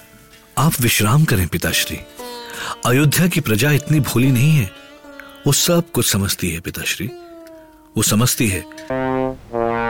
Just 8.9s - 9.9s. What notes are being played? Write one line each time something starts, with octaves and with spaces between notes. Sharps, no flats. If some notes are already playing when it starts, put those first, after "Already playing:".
Already playing: C3
A#2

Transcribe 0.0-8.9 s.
आप विश्राम करें पिताश्री। अयोध्या की प्रजा इतनी भोली नहीं है। वो सब कुछ समझती है पिताश्री। वो समझती है